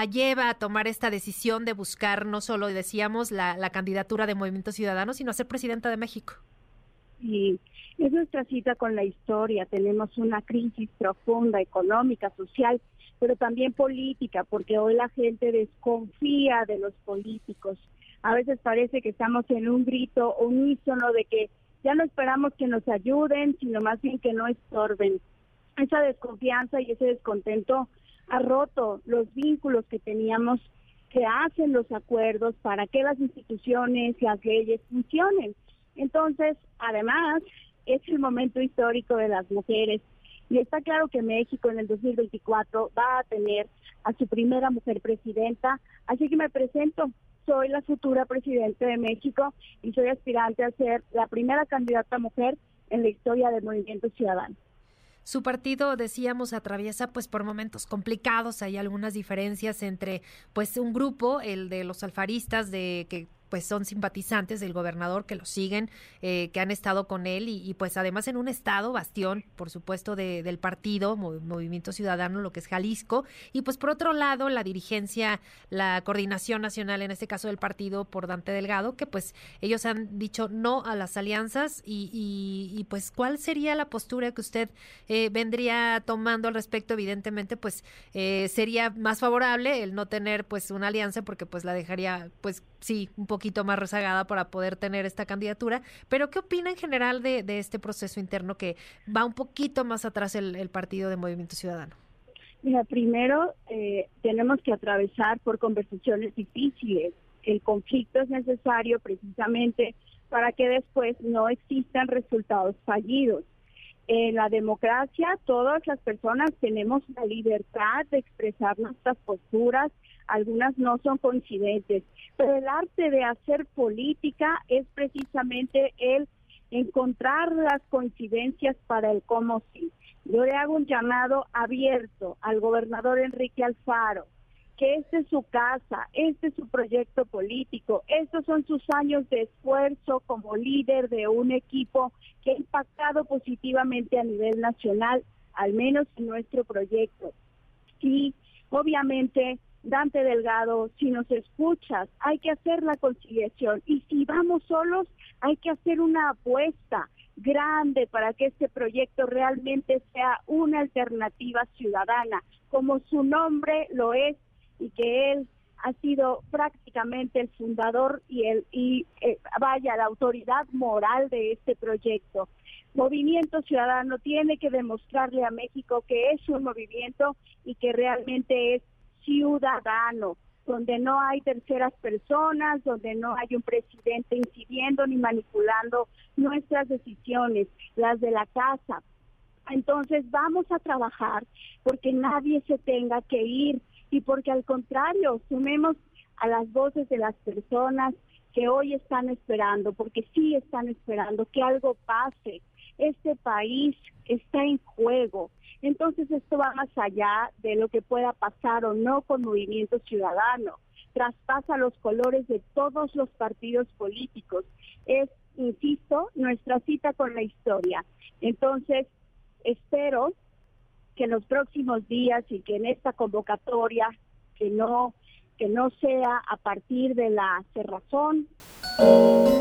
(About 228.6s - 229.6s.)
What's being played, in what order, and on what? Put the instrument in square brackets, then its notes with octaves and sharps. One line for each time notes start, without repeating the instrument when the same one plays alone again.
[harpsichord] F#5
[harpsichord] A#2 F#3 G#3 [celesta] A#4 C#5 D#5
[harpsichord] C4 B5